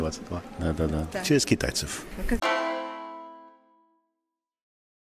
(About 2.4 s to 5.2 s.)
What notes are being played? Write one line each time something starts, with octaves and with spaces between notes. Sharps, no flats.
A3 C4 E4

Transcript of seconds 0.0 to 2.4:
22. Да-да-да. Через китайцев. А как